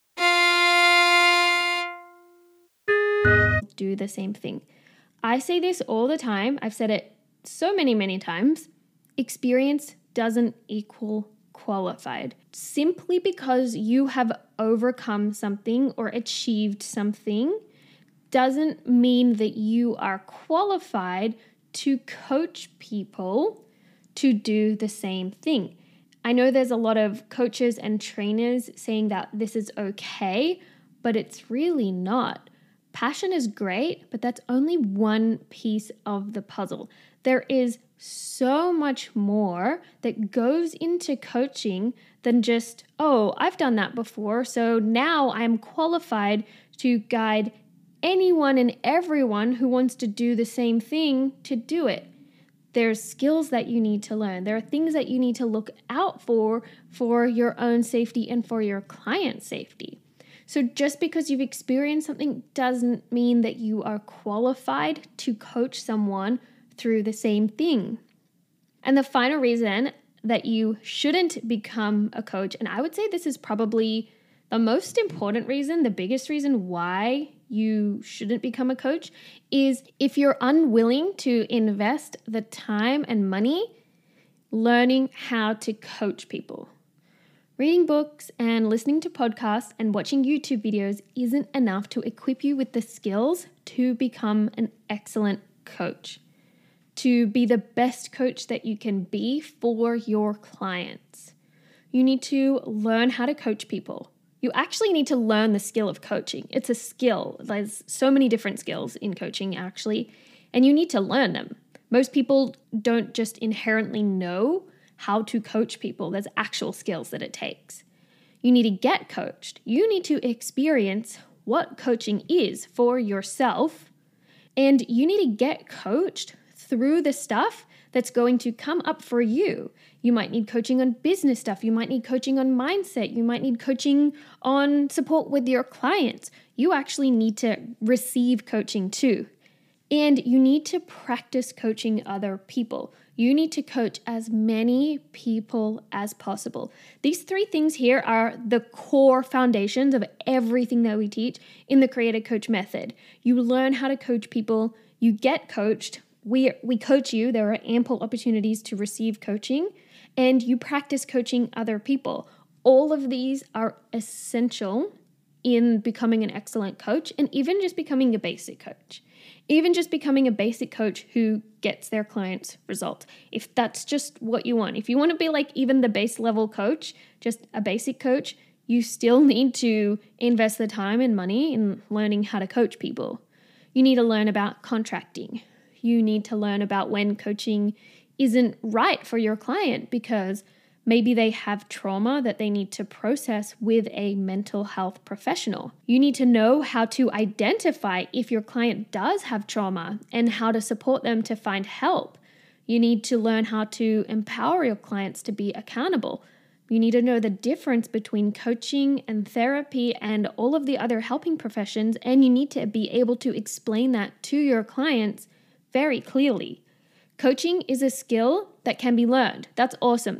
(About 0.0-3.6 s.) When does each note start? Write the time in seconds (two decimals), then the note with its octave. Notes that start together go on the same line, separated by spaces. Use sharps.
0.19 F4 F5
2.88 G#4 A6
3.25 E1 G#2 B3 D#5 F#6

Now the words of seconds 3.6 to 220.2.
do the same thing. I say this all the time, I've said it so many, many times. Experience doesn't equal qualified. Simply because you have overcome something or achieved something doesn't mean that you are qualified to coach people to do the same thing. I know there's a lot of coaches and trainers saying that this is okay, but it's really not. Passion is great, but that's only one piece of the puzzle. There is so much more that goes into coaching than just, oh, I've done that before, so now I'm qualified to guide anyone and everyone who wants to do the same thing to do it. There's skills that you need to learn. There are things that you need to look out for for your own safety and for your client's safety. So, just because you've experienced something doesn't mean that you are qualified to coach someone through the same thing. And the final reason that you shouldn't become a coach, and I would say this is probably the most important reason, the biggest reason why you shouldn't become a coach, is if you're unwilling to invest the time and money learning how to coach people. Reading books and listening to podcasts and watching YouTube videos isn't enough to equip you with the skills to become an excellent coach, to be the best coach that you can be for your clients. You need to learn how to coach people. You actually need to learn the skill of coaching. It's a skill. There's so many different skills in coaching, actually, and you need to learn them. Most people don't just inherently know how to coach people. There's actual skills that it takes. You need to get coached. You need to experience what coaching is for yourself. And you need to get coached through the stuff that's going to come up for you. You might need coaching on business stuff. You might need coaching on mindset. You might need coaching on support with your clients. You actually need to receive coaching too. And you need to practice coaching other people. You need to coach as many people as possible. These three things here are the core foundations of everything that we teach in the Creator Coach method. You learn how to coach people, you get coached. We, we coach you, there are ample opportunities to receive coaching, and you practice coaching other people. All of these are essential in becoming an excellent coach and even just becoming a basic coach even just becoming a basic coach who gets their clients results. If that's just what you want, if you want to be like even the base level coach, just a basic coach, you still need to invest the time and money in learning how to coach people. You need to learn about contracting. You need to learn about when coaching isn't right for your client because Maybe they have trauma that they need to process with a mental health professional. You need to know how to identify if your client does have trauma and how to support them to find help. You need to learn how to empower your clients to be accountable. You need to know the difference between coaching and therapy and all of the other helping professions, and you need to be able to explain that to your clients very clearly. Coaching is a skill that can be learned. That's awesome.